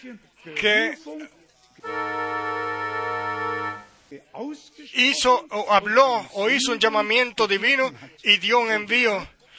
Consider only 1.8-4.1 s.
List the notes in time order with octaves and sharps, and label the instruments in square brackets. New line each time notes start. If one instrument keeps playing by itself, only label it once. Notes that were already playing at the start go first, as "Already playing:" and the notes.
[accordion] G#2 A4 A#4